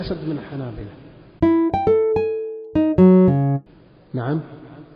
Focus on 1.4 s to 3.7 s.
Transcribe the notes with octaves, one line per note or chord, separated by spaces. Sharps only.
E4
G5
A4
G#5
D#4
F#3
C#3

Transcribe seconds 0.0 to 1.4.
أشد من الحنابلة.